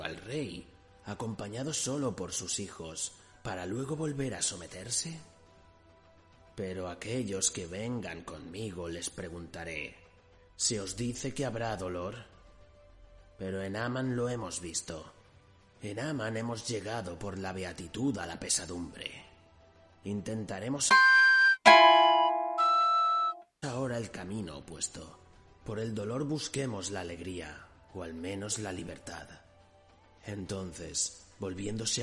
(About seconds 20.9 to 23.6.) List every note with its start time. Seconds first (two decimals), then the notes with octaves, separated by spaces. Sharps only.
20.91 C6 G6
21.66 E4 F4 G#5 B5
22.58 E6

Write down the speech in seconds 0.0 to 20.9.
al rey, acompañado solo por sus hijos, para luego volver a someterse? Pero aquellos que vengan conmigo les preguntaré, ¿se os dice que habrá dolor? Pero en Aman lo hemos visto. En Aman hemos llegado por la beatitud a la pesadumbre. Intentaremos